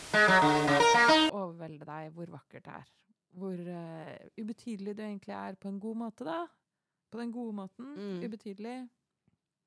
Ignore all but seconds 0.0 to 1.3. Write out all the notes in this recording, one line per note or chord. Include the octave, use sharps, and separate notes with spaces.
G#3
F#3
D3
C#3
A#4
A#3
D#4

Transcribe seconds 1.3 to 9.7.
overvelde deg hvor vakkert det er. Hvor uh, ubetydelig du egentlig er på en god måte, da. På den gode måten. Mm. Ubetydelig.